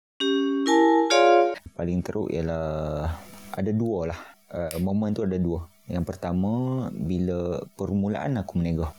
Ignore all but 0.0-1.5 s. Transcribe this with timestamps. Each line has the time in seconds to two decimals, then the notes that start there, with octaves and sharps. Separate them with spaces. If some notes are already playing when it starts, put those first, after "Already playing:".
0.20 C#4 G4
0.66 E4 A#4 G#5 A5
1.10 F4 G#4 C#5 D5 F5 C6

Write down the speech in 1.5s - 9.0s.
Paling teruk ialah ada dua lah. Uh, momen tu ada dua. Yang pertama bila permulaan aku menegah.